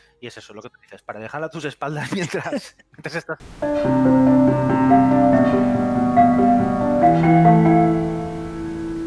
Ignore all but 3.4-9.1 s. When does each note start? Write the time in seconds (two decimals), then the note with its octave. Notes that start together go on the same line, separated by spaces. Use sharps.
3.62 D4 D5
3.85 C3
4.05 C3 C5
4.27 D4
4.47 C3
4.69 C3
4.89 G3 F5
5.11 D4
5.33 B2 E5
5.53 G3
5.75 B2
5.95 B2
6.17 B2 F5
6.38 G3
6.60 B2
6.81 D4
7.01 E3 F5
7.23 E3 G5
7.45 A3 F5
7.65 E4 G5